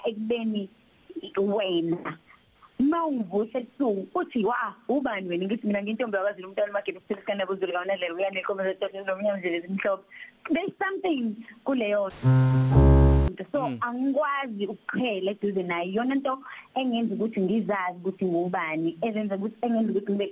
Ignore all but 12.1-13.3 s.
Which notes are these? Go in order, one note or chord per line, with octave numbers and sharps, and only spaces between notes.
C3
C#2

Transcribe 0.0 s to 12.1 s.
ekubeni wena. Mawuvusa ebusuku uthi wa ubani wena? Ngithi mina ngintombi yakwazi umntwana makhe ukusilikana kuzulu kawana le uyane ikhoma zethu nomnyama nje ezimhlophe there's something kuleyo